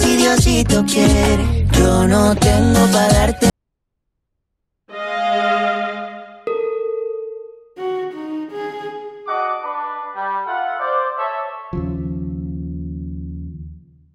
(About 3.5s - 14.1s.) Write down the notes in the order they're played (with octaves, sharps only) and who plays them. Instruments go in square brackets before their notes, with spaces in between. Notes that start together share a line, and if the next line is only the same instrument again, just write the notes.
[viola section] G#3 D#5 F5
[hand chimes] A4 [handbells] A#4
[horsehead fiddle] F#4
D#4
G#4
[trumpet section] D4 F#4 D#5 F#5 D6
D4 B4
G3
F4 A4 E5 F#5
C5 D5
A4 C#5 E5
[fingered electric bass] D#2 C#3 F3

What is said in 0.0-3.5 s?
si Diosito quiere. Yo no tengo para darte